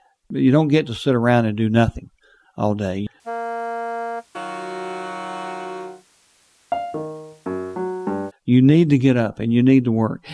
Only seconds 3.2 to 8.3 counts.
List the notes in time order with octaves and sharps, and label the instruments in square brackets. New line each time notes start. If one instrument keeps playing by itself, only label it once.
[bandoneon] A#3
[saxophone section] D#3 F#3 F4 F#4
[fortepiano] F5
D#3
F#2
F#3
G2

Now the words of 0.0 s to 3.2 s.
you don't get to sit around and do nothing all day.